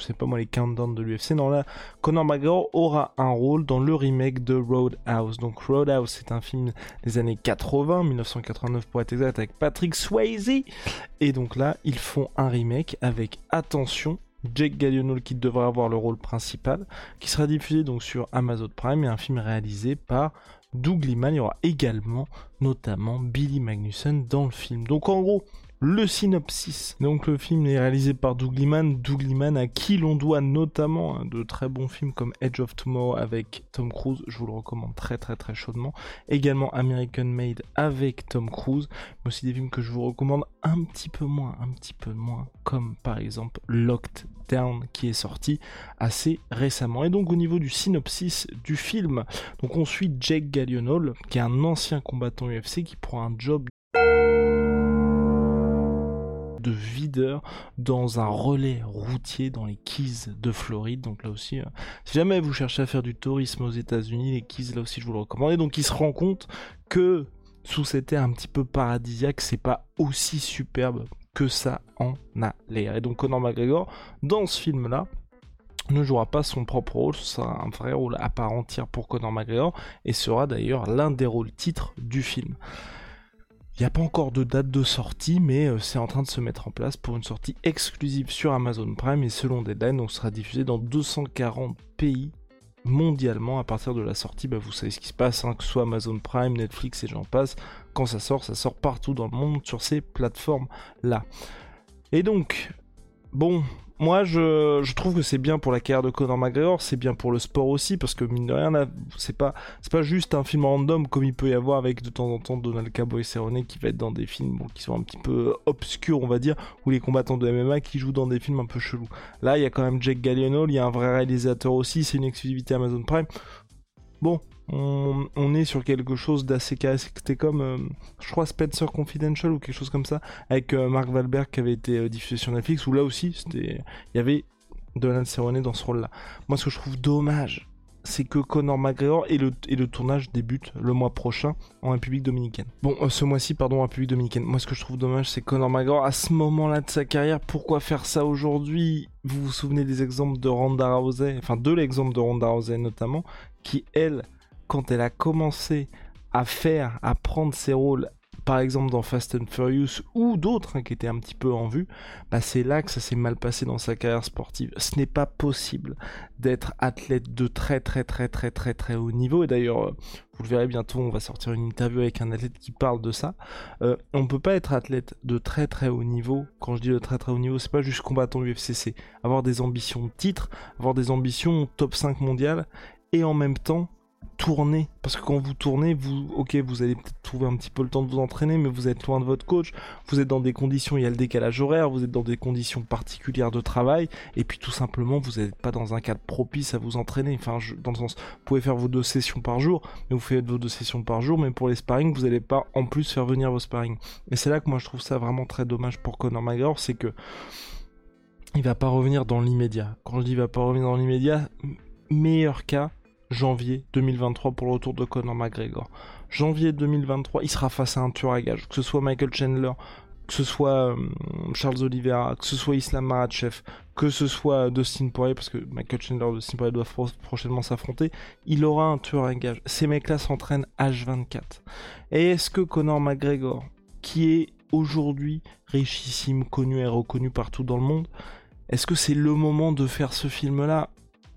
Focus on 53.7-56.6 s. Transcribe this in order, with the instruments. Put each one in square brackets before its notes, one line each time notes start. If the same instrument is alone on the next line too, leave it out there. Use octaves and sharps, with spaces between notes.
[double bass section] D2 [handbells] A#4 F#5